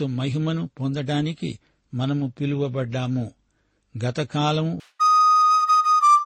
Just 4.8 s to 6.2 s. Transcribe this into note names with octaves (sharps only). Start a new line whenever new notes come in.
D#6
D#6
D#6
D6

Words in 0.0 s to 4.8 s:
మహిమను పొందడానికి మనము పిలువబడ్డాము. గతకాలం